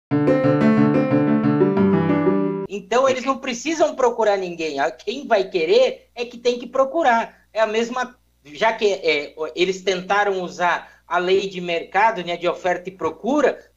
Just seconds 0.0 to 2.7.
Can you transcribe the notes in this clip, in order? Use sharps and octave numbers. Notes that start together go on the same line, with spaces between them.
D3
C4
D3
A3
D3
C4
D3
A3
D3
G3
G2
E3
D4
G3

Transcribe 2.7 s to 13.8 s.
Então eles não precisam procurar ninguém. Quem vai querer é que tem que procurar. É a mesma. Já que é, eles tentaram usar a lei de mercado, né, de oferta e procura,